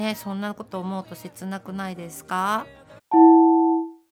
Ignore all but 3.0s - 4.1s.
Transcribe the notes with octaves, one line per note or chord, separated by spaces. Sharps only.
E4 F#5 A5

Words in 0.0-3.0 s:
ねそんなこと思うと切なくないですか？